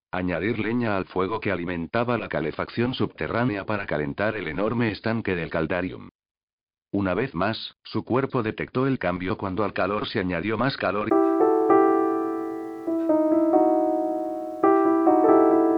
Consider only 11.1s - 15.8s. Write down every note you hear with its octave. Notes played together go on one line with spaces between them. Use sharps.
E4 G4
F#4 A4
E4 G4
E4
D#4
E4
D#4 F#4
E4 G4
E4
D#4 F#4
A4
E4 G4
E4